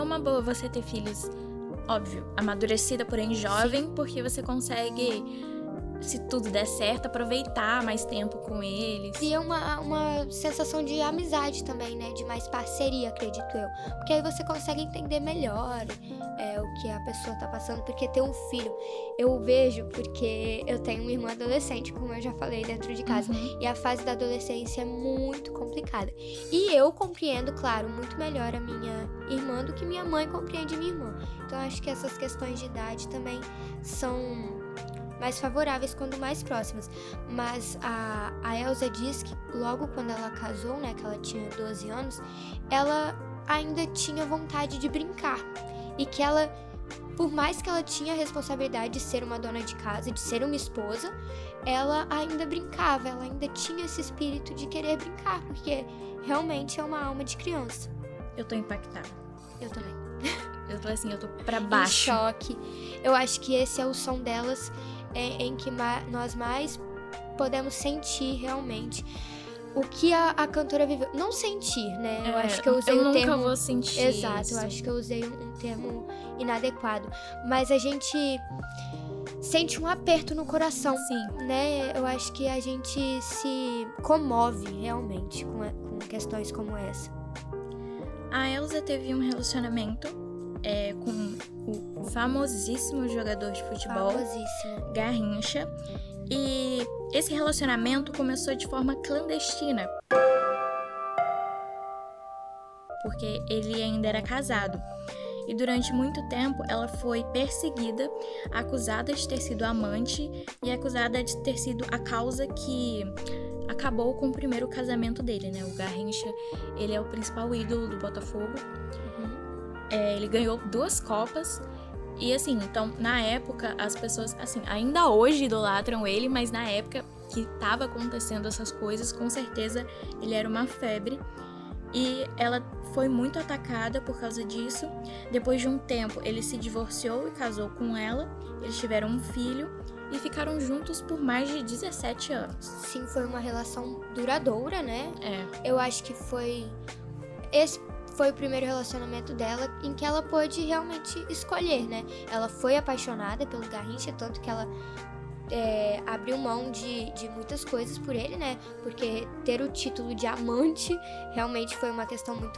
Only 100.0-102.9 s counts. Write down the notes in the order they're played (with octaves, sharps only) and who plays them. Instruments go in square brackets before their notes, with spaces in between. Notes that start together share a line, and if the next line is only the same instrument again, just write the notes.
[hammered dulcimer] G4 E5 [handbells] C5 G#6
[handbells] F5